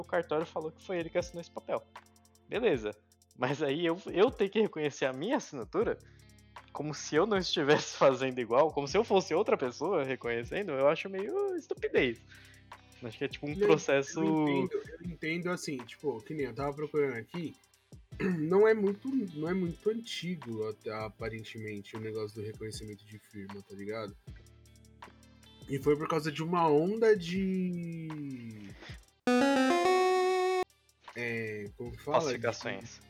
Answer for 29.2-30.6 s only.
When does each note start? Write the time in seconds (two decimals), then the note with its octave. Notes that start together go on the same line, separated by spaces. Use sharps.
29.27 B3
29.41 C#4
29.56 C4
29.70 F4
29.85 F#4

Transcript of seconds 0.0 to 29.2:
o cartório falou que foi ele que assinou esse papel. Beleza. Mas aí eu, eu tenho que reconhecer a minha assinatura como se eu não estivesse fazendo igual, como se eu fosse outra pessoa reconhecendo, eu acho meio estupidez. Acho que é tipo um processo. Eu entendo, eu entendo assim, tipo, que nem eu tava procurando aqui. Não é muito, não é muito antigo, aparentemente, o negócio do reconhecimento de firma, tá ligado? E foi por causa de uma onda de.